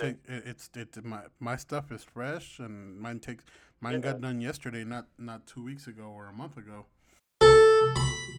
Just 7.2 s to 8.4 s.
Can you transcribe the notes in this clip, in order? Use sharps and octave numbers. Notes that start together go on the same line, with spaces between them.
A4
B5